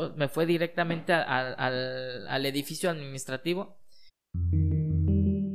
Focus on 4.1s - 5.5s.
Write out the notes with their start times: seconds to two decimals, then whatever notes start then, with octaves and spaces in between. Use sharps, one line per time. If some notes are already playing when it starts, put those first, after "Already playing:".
4.34 F2
4.53 D#3
4.71 D#3
4.90 F2
5.08 G3
5.26 G3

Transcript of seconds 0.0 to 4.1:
me fue directamente al, al edificio administrativo